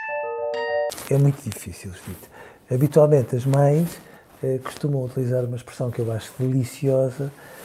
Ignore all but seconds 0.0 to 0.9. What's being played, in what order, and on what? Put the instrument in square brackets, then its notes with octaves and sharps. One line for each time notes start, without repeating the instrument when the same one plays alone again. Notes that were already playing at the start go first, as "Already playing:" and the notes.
Already playing: [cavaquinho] A5
[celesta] D5 F#5
A#4
D5 F#5
[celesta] A#4 [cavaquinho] A#5
[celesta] D5 F#5